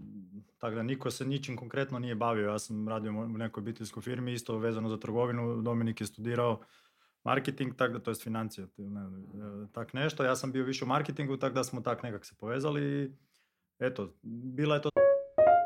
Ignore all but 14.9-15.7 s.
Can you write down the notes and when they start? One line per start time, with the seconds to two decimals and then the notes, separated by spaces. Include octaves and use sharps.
14.97 C#5
15.38 D#5
15.47 F5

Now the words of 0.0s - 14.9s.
tako da niko se ničim konkretno nije bavio. Ja sam radio u nekoj obiteljskoj firmi, isto vezano za trgovinu, Dominik je studirao marketing, tako da to je financija, ne, tak nešto. Ja sam bio više u marketingu, tako da smo tak nekak se povezali eto, bila je to